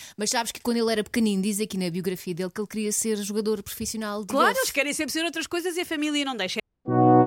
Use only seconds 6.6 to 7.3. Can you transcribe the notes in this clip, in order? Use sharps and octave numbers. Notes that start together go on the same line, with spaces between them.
B2 F#3 B3 D#4 F#4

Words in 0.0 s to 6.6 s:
Mas sabes que quando ele era pequenino, diz aqui na biografia dele que ele queria ser jogador profissional de Claro, golfe. eles querem sempre ser outras coisas e a família não deixa.